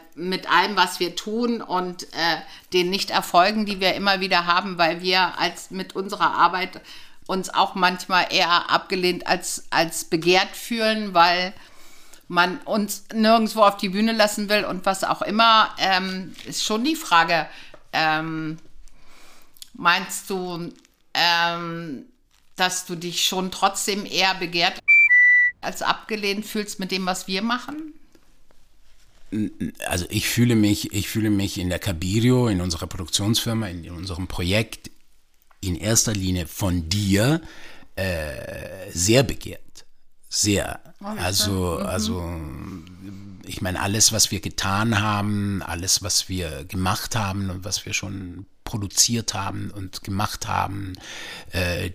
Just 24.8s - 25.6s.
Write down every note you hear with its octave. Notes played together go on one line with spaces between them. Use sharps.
D7
B6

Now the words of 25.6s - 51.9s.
als abgelehnt fühlst mit dem, was wir machen? Also ich fühle mich, ich fühle mich in der Cabirio, in unserer Produktionsfirma, in, in unserem Projekt in erster Linie von dir äh, sehr begehrt. Sehr. Oh, also, mhm. also ich meine, alles, was wir getan haben, alles, was wir gemacht haben und was wir schon produziert haben und gemacht haben, äh,